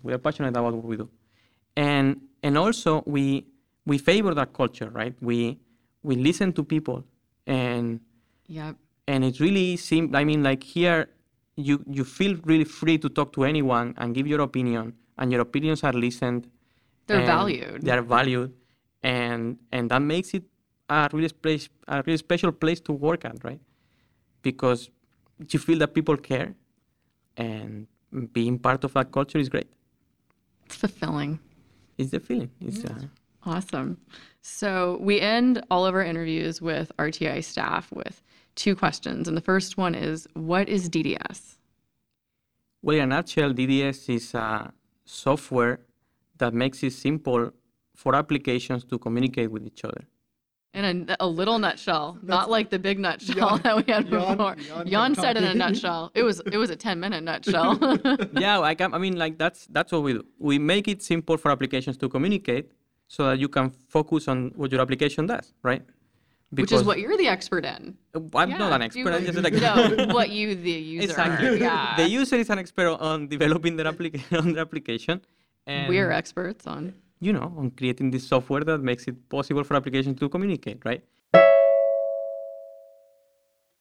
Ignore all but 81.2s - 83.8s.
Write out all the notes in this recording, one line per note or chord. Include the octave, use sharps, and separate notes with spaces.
C#5 E5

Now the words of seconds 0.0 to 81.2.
We are passionate about what we do, and and also we we favor that culture, right? We we listen to people, and yeah and it really seems. I mean, like here, you you feel really free to talk to anyone and give your opinion, and your opinions are listened. They're valued. They are valued, and and that makes it a really place, a really special place to work at, right? Because you feel that people care, and being part of that culture is great. it's fulfilling It's the feeling. It's uh, Awesome. So we end all of our interviews with RTI staff with two questions. And the first one is What is DDS? Well, in a nutshell, DDS is a software that makes it simple for applications to communicate with each other. In a, a little nutshell, not like the big nutshell that we had Jan- before. Jan Jan, can said in a nutshell. It was it was a ten minute nutshell. yeah, I can. I mean, like that's that's what we do. We make it simple for applications to communicate, so that you can focus on what your application does, right? Which is what you're the expert in. Uh, I'm Yeah, not an you- expert. I'm just like no, what you the user. exactly. Yeah. The user is an expert on developing their application on their application, and we are experts on. You know, on creating this software that makes it possible for applications to communicate, right?